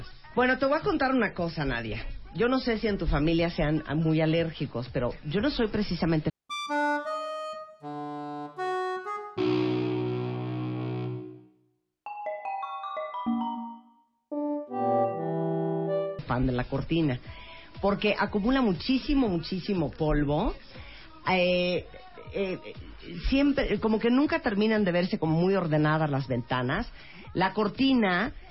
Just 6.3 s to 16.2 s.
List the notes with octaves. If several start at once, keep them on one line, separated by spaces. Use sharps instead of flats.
D6
D4
D#5
D3
F#4
G#4
B1 D#4 F#4
G#5
D#5
G5
C#6
D6
D#5
B5
A#3
A#5
D4
A#2 B3 G4
E3 G3
D5